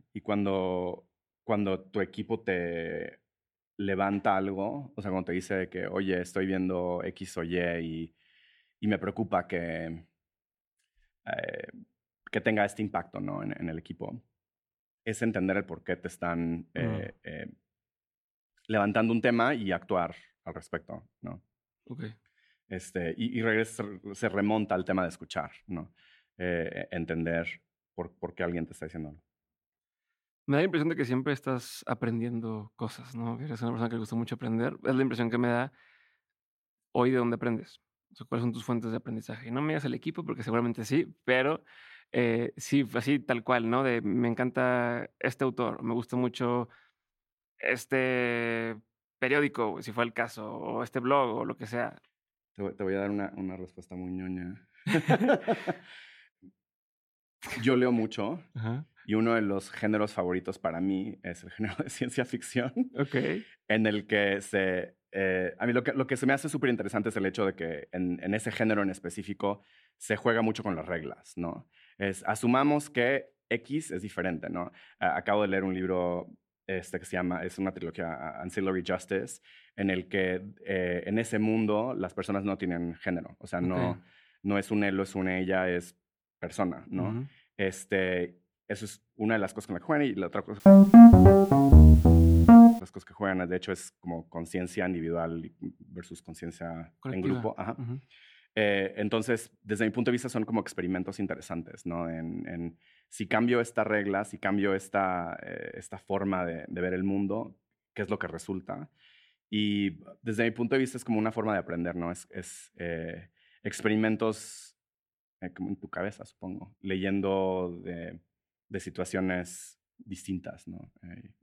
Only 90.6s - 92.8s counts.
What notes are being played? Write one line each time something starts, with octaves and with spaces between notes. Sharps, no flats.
G3
A#3
F#2
G3
C#3
D#2
E2
A#3